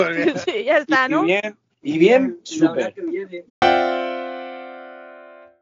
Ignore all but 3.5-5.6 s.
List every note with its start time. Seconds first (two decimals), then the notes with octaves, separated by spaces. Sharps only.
3.62 C4 F4 D5 E5 F#5 G5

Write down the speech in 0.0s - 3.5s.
Sí, ya está, y ¿no? bien, y bien, La verdad súper.